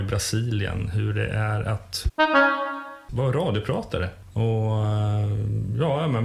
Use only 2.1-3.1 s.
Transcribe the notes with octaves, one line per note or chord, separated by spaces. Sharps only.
D#4
C#4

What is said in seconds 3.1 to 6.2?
vara radiopratare. Och eh, ja, men